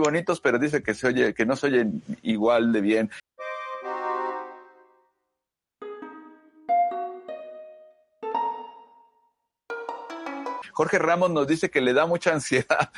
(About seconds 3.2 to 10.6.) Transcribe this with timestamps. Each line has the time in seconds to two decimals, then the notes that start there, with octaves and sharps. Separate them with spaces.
3.40 C5 D#5 D6
3.83 C4 D#4 F#4 G4 C5
5.82 G#4
6.02 D#4
6.69 F5
6.91 F#4
7.28 D#5
8.23 A4
8.34 A#5
9.70 A#4
9.89 A#5
10.10 E4
10.26 C#4
10.46 B4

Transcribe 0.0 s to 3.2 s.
bonitos, pero dice que se oye, que no se oyen igual de bien.